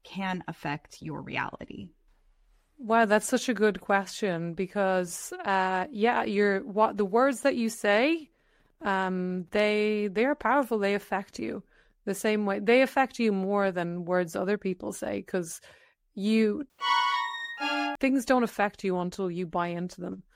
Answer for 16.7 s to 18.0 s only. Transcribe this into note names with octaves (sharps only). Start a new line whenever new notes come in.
A#5 B5 C#6 F#6
A#6
D4 F5 G#5 F6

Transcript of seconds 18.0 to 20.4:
things don't affect you until you buy into them.